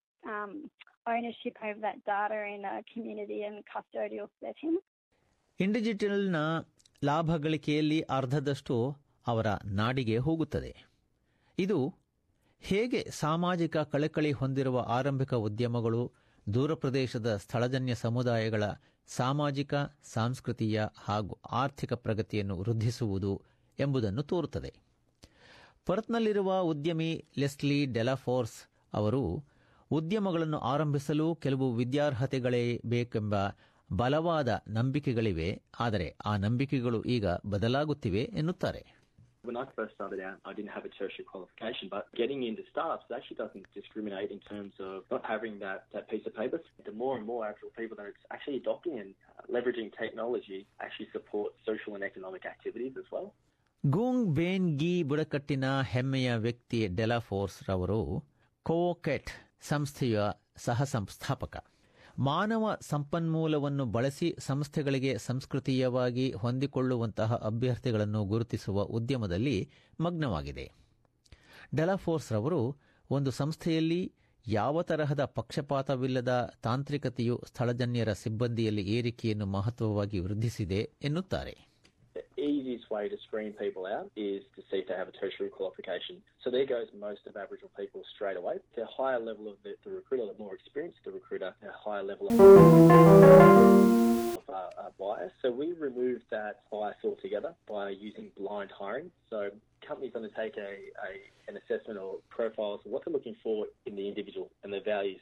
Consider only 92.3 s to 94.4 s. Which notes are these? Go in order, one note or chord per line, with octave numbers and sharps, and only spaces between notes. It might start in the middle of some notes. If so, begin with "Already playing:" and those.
Already playing: A#3
G3 G4
E3 F4
E4
E3 F4
G3 G4
G3 C#4 C#5
F4 F5
A#3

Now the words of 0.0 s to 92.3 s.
um, ownership over that data in a community and custodial setting. ಇಂಡಿಜಿಟಲ್ನ ಲಾಭ ಗಳಿಕೆಯಲ್ಲಿ ಅರ್ಧದಷ್ಟು ಅವರ ನಾಡಿಗೆ ಹೋಗುತ್ತದೆ ಇದು ಹೇಗೆ ಸಾಮಾಜಿಕ ಕಳಕಳಿ ಹೊಂದಿರುವ ಆರಂಭಿಕ ಉದ್ಯಮಗಳು ದೂರ ಪ್ರದೇಶದ ಸ್ಥಳಜನ್ಯ ಸಮುದಾಯಗಳ ಸಾಮಾಜಿಕ ಸಾಂಸ್ಕೃತಿಯ ಹಾಗೂ ಆರ್ಥಿಕ ಪ್ರಗತಿಯನ್ನು ವೃದ್ಧಿಸುವುದು ಎಂಬುದನ್ನು ತೋರುತ್ತದೆ. ಪರತ್ನಲ್ಲಿರುವ ಉದ್ಯಮಿ ಲೆಸ್ಲಿ ಡೆಲಾಫೋರ್ಸ್ ಅವರು, ಉದ್ಯಮಗಳನ್ನು ಆರಂಭಿಸಲು ಕೆಲವು ವಿದ್ಯಾರ್ಹತೆಗಳೇ ಬೇಕೆಂಬ ಬಲವಾದ ನಂಬಿಕೆಗಳಿವೆ, ಆದರೆ ಆ ನಂಬಿಕೆಗಳು ಈಗ ಬದಲಾಗುತ್ತಿವೆ ಎನ್ನುತ್ತಾರೆ. When I first started out, I didn't have a tertiary qualification, but getting into startups actually doesn't discriminate in terms of not having that, that piece of paper. The more and more Aboriginal people that it's actually adopting and uh, leveraging technology actually support social and economic activities as well. ಗೂಂಗ್ ಬೇನ್ ಗಿ ಬುಡಕಟ್ಟಿನ ಹೆಮ್ಮೆಯ ವ್ಯಕ್ತಿ ಡೆಲಾಫೋರ್ಸ್ ರವರು ಕೋಕೆಟ್ ಸಂಸ್ಥೆಯ ಸಹ ಸಂಸ್ಥಾಪಕ ಮಾನವ ಸಂಪನ್ಮೂಲವನ್ನು ಬಳಸಿ ಸಂಸ್ಥೆಗಳಿಗೆ ಸಂಸ್ಕೃತೀಯವಾಗಿ ಹೊಂದಿಕೊಳ್ಳುವಂತಹ ಅಭ್ಯರ್ಥಿಗಳನ್ನು ಗುರುತಿಸುವ ಉದ್ಯಮದಲ್ಲಿ ಮಗ್ನವಾಗಿದೆ. ಡೆಲಾಫೋರ್ಸ್ ರವರು ಒಂದು ಸಂಸ್ಥೆಯಲ್ಲಿ ಯಾವ ತರಹದ ಪಕ್ಷಪಾತವಿಲ್ಲದ ತಾಂತ್ರಿಕತೆಯು ಸ್ಥಳಜನ್ಯರ ಸಿಬ್ಬಂದಿಯಲ್ಲಿ ಏರಿಕೆಯನ್ನು ಮಹತ್ವವಾಗಿ ವೃದ್ಧಿಸಿದೆ ಎನ್ನುತ್ತಾರೆ. Easiest way to screen people out is to see if they have a tertiary qualification. So there goes most of Aboriginal people straight away. The higher level of the, the recruiter, the more experienced the recruiter, a higher level